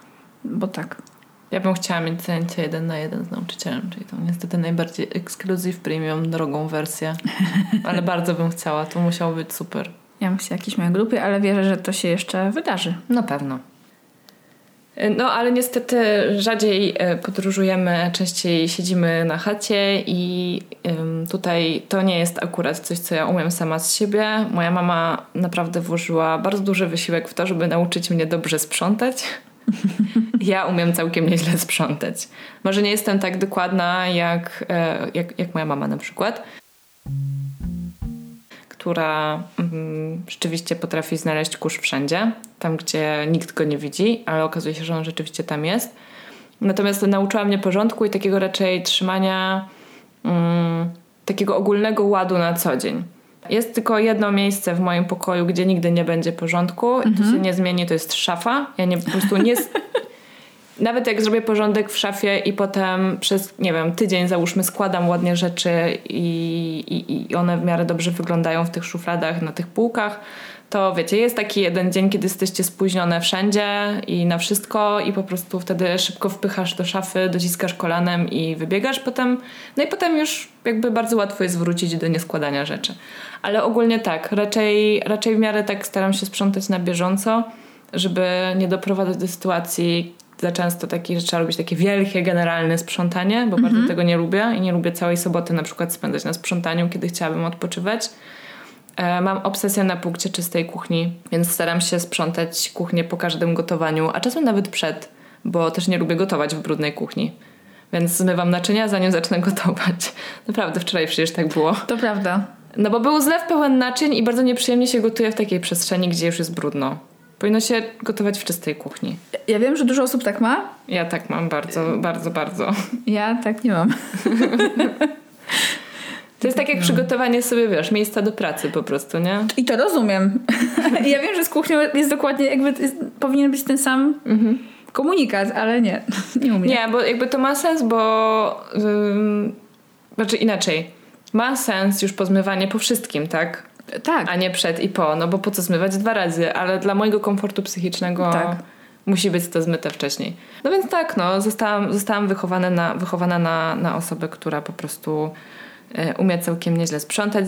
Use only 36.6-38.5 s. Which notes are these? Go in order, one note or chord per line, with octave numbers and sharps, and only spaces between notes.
C#3
D#2 F3
D#3 A#3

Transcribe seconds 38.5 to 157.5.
która mm, rzeczywiście potrafi znaleźć kurz wszędzie, tam gdzie nikt go nie widzi, ale okazuje się, że on rzeczywiście tam jest. Natomiast nauczyła mnie porządku i takiego raczej trzymania mm, takiego ogólnego ładu na co dzień. Jest tylko jedno miejsce w moim pokoju, gdzie nigdy nie będzie porządku i to mhm. się nie zmieni, to jest szafa. Ja nie po prostu nie. Nawet jak zrobię porządek w szafie i potem przez, nie wiem, tydzień załóżmy składam ładnie rzeczy i, i, i one w miarę dobrze wyglądają w tych szufladach, na tych półkach, to wiecie, jest taki jeden dzień, kiedy jesteście spóźnione wszędzie i na wszystko i po prostu wtedy szybko wpychasz do szafy, dociskasz kolanem i wybiegasz potem. No i potem już jakby bardzo łatwo jest wrócić do nieskładania rzeczy. Ale ogólnie tak, raczej, raczej w miarę tak staram się sprzątać na bieżąco, żeby nie doprowadzać do sytuacji za często takich, że trzeba robić takie wielkie, generalne sprzątanie, bo bardzo mhm. tego nie lubię i nie lubię całej soboty na przykład spędzać na sprzątaniu, kiedy chciałabym odpoczywać. E, mam obsesję na punkcie czystej kuchni, więc staram się sprzątać kuchnię po każdym gotowaniu, a czasem nawet przed, bo też nie lubię gotować w brudnej kuchni. Więc zmywam naczynia, zanim zacznę gotować. Naprawdę, wczoraj przecież tak było. To prawda. No bo był zlew pełen naczyń i bardzo nieprzyjemnie się gotuje w takiej przestrzeni, gdzie już jest brudno. Powinno się gotować w czystej kuchni. Ja wiem, że dużo osób tak ma. Ja tak mam bardzo, bardzo, bardzo. Ja tak nie mam. To jest tak jak przygotowanie sobie, wiesz, miejsca do pracy po prostu, nie? I to rozumiem. ja wiem, że z kuchnią jest dokładnie jakby jest, powinien być ten sam mhm. komunikat, ale nie, nie umiem. Nie, bo jakby to ma sens, bo ym, znaczy inaczej. Ma sens już pozmywanie po wszystkim, tak? Tak. A nie przed i po, no bo po co zmywać dwa razy, ale dla mojego komfortu psychicznego Tak. musi być to zmyte wcześniej. No więc tak, no, zostałam, zostałam wychowana, na, wychowana na, na osobę, która po prostu umie całkiem nieźle sprzątać.